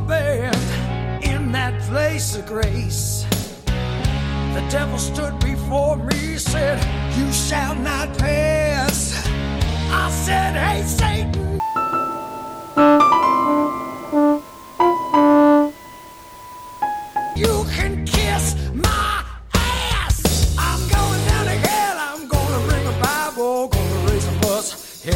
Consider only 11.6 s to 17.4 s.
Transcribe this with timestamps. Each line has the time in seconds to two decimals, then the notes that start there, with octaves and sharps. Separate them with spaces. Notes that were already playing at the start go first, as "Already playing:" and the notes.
Already playing: A5
11.76 E6
11.93 E6
12.77 D4 E6
13.00 D6
13.12 B5
13.23 C6
13.45 D4
14.13 D4
14.80 F4 B5
15.14 D4 B5
16.82 G#5
17.16 G#5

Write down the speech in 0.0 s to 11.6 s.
band in that place of grace. The devil stood before me, said, You shall not pass. I said, Hey, Satan,